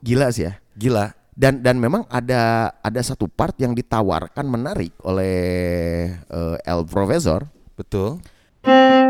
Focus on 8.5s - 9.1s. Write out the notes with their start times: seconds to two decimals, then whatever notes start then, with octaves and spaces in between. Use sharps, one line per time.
8.66 C4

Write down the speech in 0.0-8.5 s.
Gila sih ya. Gila. Dan dan memang ada ada satu part yang ditawarkan menarik oleh eh, El Profesor Betul.